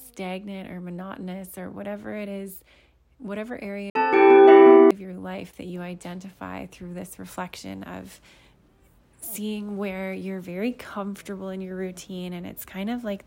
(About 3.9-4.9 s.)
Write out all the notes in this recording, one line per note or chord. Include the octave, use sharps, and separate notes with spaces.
C4 A4 A5
E4 G4 G5
C4 G4 G5
E4 G4 E5
B3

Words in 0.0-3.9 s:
stagnant or monotonous or whatever it is, whatever area